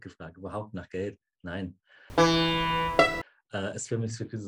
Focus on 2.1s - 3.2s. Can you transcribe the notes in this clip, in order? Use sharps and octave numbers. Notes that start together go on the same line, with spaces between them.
E3
E5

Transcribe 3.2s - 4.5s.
Äh, ist für mich so,